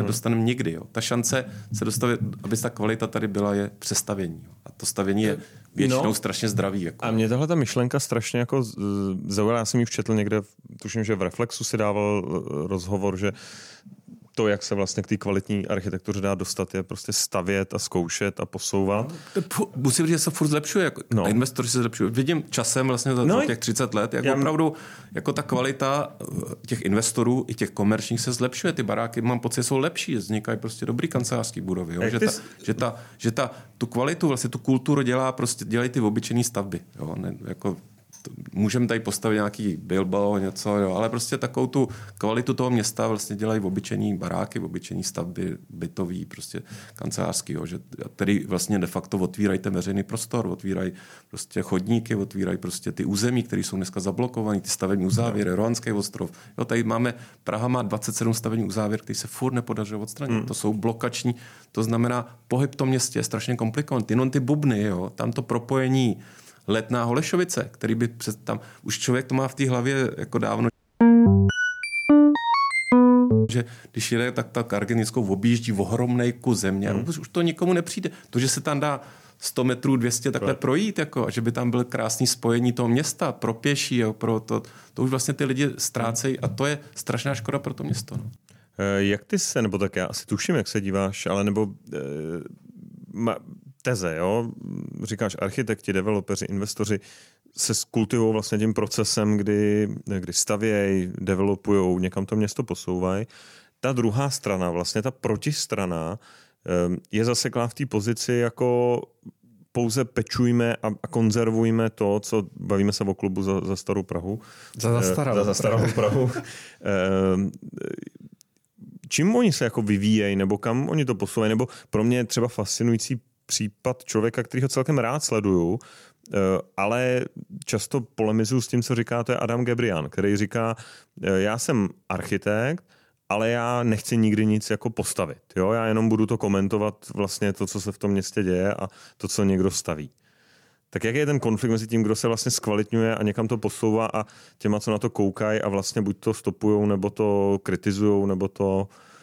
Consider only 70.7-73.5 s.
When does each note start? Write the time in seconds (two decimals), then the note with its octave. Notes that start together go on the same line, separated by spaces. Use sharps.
71.01 A#3
71.26 G2
71.49 F#6
71.83 D7
72.10 D4
72.35 A#5
72.54 C#6
72.71 C7
72.92 B3
73.31 A2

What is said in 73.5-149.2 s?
že když jede, tak tak argenickou objíždí v ohromnej kus země. Hmm. Už to nikomu nepřijde. To, že se tam dá 100 metrů, 200 takhle right. projít, jako, a že by tam byl krásný spojení toho města pro pěší, jo, pro to, to už vlastně ty lidi ztrácejí a to je strašná škoda pro to město. No. Eh, jak ty se, nebo tak já asi tuším, jak se díváš, ale nebo e, ma, teze, jo? Říkáš architekti, developeři, investoři se skultivují vlastně tím procesem, kdy, kdy stavějí, developují, někam to město posouvají. Ta druhá strana, vlastně ta protistrana, ehm, je zaseklá v té pozici jako pouze pečujme a, a konzervujme to, co bavíme se o klubu za, za starou Prahu. Za zastaralou, za zastaralou Prahu. Ehm, čím oni se jako vyvíjejí, nebo kam oni to posouvají, nebo pro mě je třeba fascinující případ člověka, který ho celkem rád sleduju, eh, ale často polemizuju s tím, co říká, to je Adam Gebrian, který říká, eh, já jsem architekt, ale já nechci nikdy nic jako postavit. Jo? Já jenom budu to komentovat vlastně to, co se v tom městě děje a to, co někdo staví. Tak jaký je ten konflikt mezi tím, kdo se vlastně zkvalitňuje a někam to posouvá a těma, co na to koukají a vlastně buď to stopujou, nebo to kritizují, nebo to